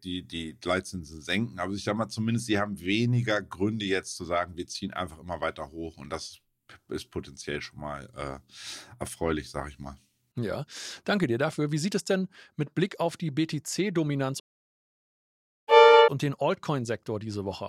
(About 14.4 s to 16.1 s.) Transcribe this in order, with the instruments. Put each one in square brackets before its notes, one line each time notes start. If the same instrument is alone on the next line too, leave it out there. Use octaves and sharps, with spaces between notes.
[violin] A4 D5 [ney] A#4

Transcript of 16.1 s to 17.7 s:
und den Altcoin-Sektor diese Woche